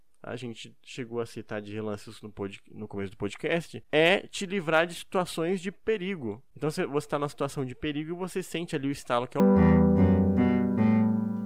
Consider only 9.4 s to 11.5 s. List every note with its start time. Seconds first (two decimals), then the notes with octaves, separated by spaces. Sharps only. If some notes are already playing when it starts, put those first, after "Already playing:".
Already playing: G3 B3
9.56 E2
9.97 F#2
10.37 B2
10.78 A2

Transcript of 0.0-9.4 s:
a gente chegou a citar de relances no, pod, no começo do podcast, é te livrar de situações de perigo. Então, você está numa situação de perigo e você sente ali o estalo que é